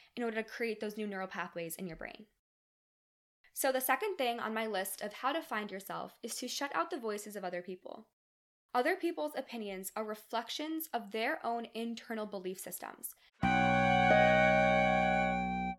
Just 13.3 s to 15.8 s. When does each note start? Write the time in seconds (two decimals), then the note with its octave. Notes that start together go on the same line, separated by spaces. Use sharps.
13.43 B1 C#5 F#5 G5
14.10 D#5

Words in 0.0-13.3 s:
in order to create those new neural pathways in your brain. So, the second thing on my list of how to find yourself is to shut out the voices of other people. Other people's opinions are reflections of their own internal belief systems.